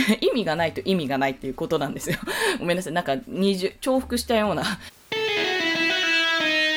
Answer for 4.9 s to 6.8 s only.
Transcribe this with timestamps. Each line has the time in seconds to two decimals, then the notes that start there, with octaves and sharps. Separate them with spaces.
5.12 A4
5.28 G#4
5.37 E4
5.44 F#4
5.60 E4
5.76 E4
5.90 F#4
6.03 E4
6.40 D#4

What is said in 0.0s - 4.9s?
意味がないと意味がないっていうことなんですよ。ごめんなさい。なんか二重、重複したような